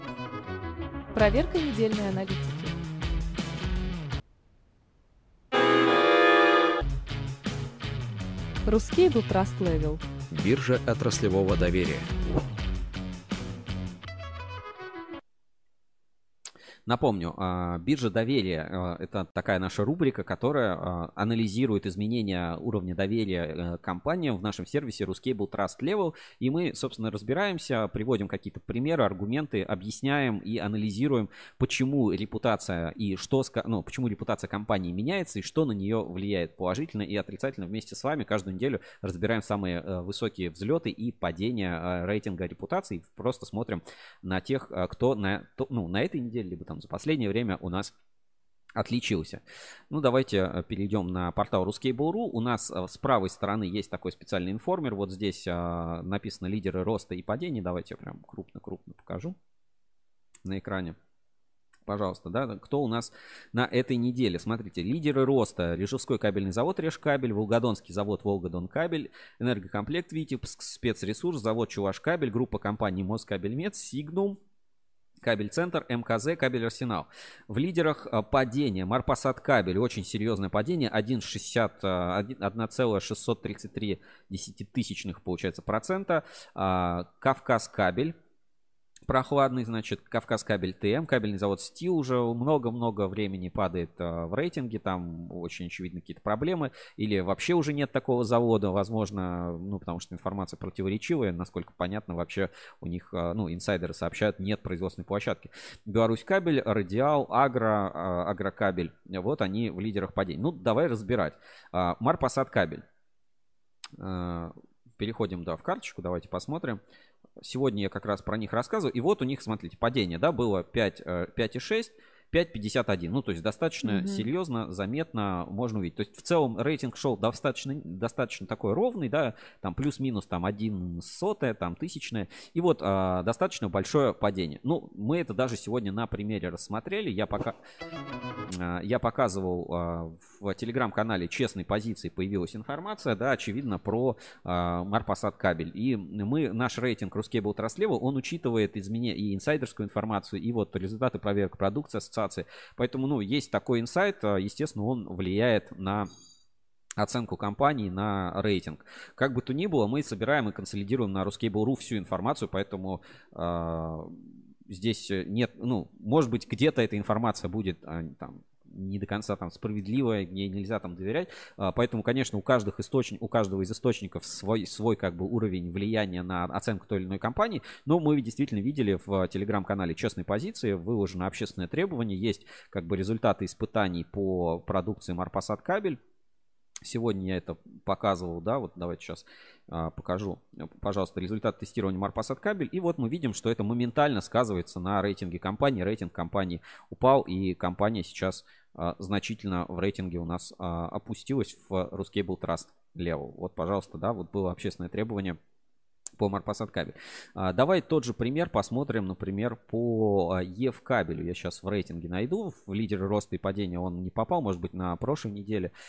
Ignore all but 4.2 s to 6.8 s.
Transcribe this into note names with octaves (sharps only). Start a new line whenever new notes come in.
B2 E3 G#3 C4 E4 G#4
E3 F3 A#3 G#4 B4 D5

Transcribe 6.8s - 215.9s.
Русский был Trust Level. Биржа отраслевого доверия. Напомню, а, биржа доверия а, это такая наша рубрика, которая а, анализирует изменения уровня доверия э, компаниям в нашем сервисе Ruscable Trust Level. И мы, собственно, разбираемся, приводим какие-то примеры, аргументы, объясняем и анализируем, почему репутация и что, ну, почему репутация компании меняется и что на нее влияет положительно и отрицательно. Вместе с вами каждую неделю разбираем самые э, высокие взлеты и падения э, рейтинга репутации. Просто смотрим на тех, кто на, ну, на этой неделе, либо там за последнее время у нас отличился. Ну, давайте э, перейдем на портал Ruskable.ru. У нас э, с правой стороны есть такой специальный информер. Вот здесь э, написано лидеры роста и падений. Давайте я прям крупно-крупно покажу на экране. Пожалуйста, да, кто у нас на этой неделе? Смотрите, лидеры роста. Рижевской кабельный завод Решкабель, Волгодонский завод Волгодон кабель, Энергокомплект Витебск, спецресурс, завод Чуваш кабель, группа компаний Москабельмет, Сигнум, Кабель Центр, МКЗ, Кабель Арсенал. В лидерах а, падение. Марпасад Кабель, очень серьезное падение. 1,60, а, 1,633 десятитысячных, получается, процента. А, Кавказ Кабель, прохладный, значит, Кавказ кабель ТМ, кабельный завод Стил уже много-много времени падает а, в рейтинге, там очень очевидно какие-то проблемы, или вообще уже нет такого завода, возможно, ну, потому что информация противоречивая, насколько понятно, вообще у них, а, ну, инсайдеры сообщают, нет производственной площадки. Беларусь кабель, Радиал, Агро, а, Агрокабель, вот они в лидерах падений. Ну, давай разбирать. Марпасад кабель. Переходим, да, в карточку, давайте посмотрим. Сегодня я как раз про них рассказываю. И вот у них, смотрите, падение, да, было 5, 5,6. 5.51. Ну, то есть достаточно mm-hmm. серьезно, заметно можно увидеть. То есть в целом рейтинг шел достаточно, достаточно такой ровный, да, там плюс-минус там 1 сотая, там тысячная. И вот а, достаточно большое падение. Ну, мы это даже сегодня на примере рассмотрели. Я пока... А, я показывал а, в телеграм-канале честной позиции появилась информация, да, очевидно, про а, Марпасад кабель. И мы, наш рейтинг Рускейбл Траслева, он учитывает изменения и инсайдерскую информацию, и вот результаты проверок продукции ассоциации. Поэтому, ну, есть такой инсайт, естественно, он влияет на оценку компании на рейтинг. Как бы то ни было, мы собираем и консолидируем на Ruscable.ru всю информацию, поэтому э, здесь нет, ну, может быть, где-то эта информация будет там не до конца там справедливая, ей нельзя там доверять. А, поэтому, конечно, у, каждых источник, у каждого из источников свой, свой как бы уровень влияния на оценку той или иной компании. Но мы действительно видели в телеграм-канале честной позиции, выложено общественное требование, есть как бы результаты испытаний по продукции Марпасад кабель. Сегодня я это показывал, да, вот давайте сейчас а, покажу, пожалуйста, результат тестирования Marpassat кабель. И вот мы видим, что это моментально сказывается на рейтинге компании. Рейтинг компании упал, и компания сейчас а, значительно в рейтинге у нас а, опустилась в Ruscable Trust Level. Вот, пожалуйста, да, вот было общественное требование по Марпасад кабель. А, давай тот же пример посмотрим, например, по ЕВ кабелю. Я сейчас в рейтинге найду. В лидеры роста и падения он не попал, может быть, на прошлой неделе.